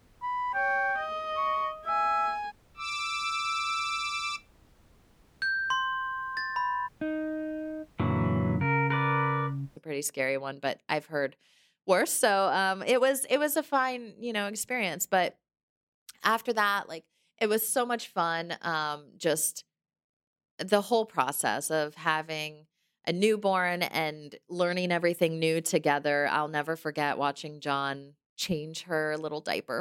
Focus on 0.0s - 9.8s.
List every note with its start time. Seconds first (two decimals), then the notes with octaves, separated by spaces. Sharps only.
0.22 B5
0.54 C#5 G5
0.99 D#5
1.37 C#6
1.86 E5 G#5
2.77 D6 E6
5.42 G6
5.70 C6
6.37 A6
6.56 B5
7.01 D#4
8.00 F#2 A#2 D3 E3 F#3
8.61 C#3 A#4
8.90 A#4 B4 D5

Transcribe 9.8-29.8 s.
a pretty scary one, but I've heard worse. So um, it was it was a fine you know experience. But after that, like it was so much fun. Um, just the whole process of having a newborn and learning everything new together. I'll never forget watching John change her little diaper